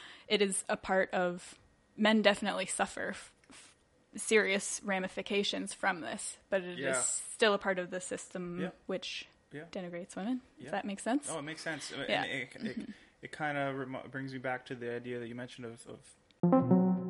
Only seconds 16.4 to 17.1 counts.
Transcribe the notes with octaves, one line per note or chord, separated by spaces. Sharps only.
F3
C4
B2
F#3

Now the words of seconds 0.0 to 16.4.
it is a part of men definitely suffer f- f- serious ramifications from this, but it is Yeah. still a part of the system Yeah. which Yeah. denigrates women. Yeah. Does that make sense? Oh, it makes sense. And Yeah. it, it, it kind of rem- brings me back to the idea that you mentioned of, of